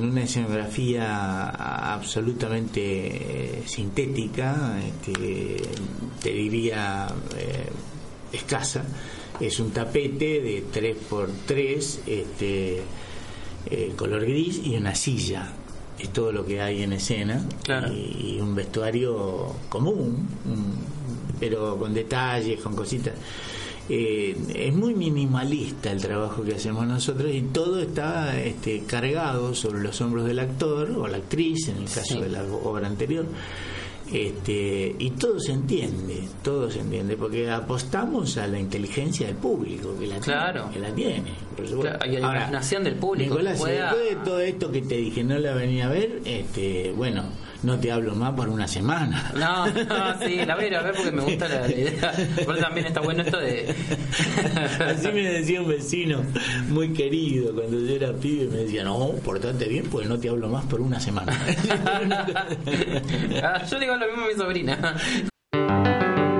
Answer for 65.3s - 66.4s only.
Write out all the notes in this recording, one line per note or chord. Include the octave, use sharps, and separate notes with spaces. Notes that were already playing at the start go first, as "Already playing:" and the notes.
D3 G4
G2
B3
F#3
D3